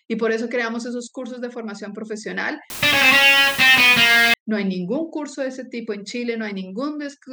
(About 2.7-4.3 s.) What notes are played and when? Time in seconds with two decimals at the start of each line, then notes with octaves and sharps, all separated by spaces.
2.83 D4
2.93 C#4
3.02 C4
3.12 C#4
3.59 C4
3.78 B3
3.97 A#3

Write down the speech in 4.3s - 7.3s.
No hay ningún curso de ese tipo en Chile, no hay ningún